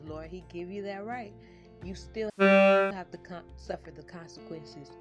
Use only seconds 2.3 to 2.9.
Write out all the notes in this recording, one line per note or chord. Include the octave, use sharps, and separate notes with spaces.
G3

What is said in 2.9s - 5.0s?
have to con- suffer the consequences.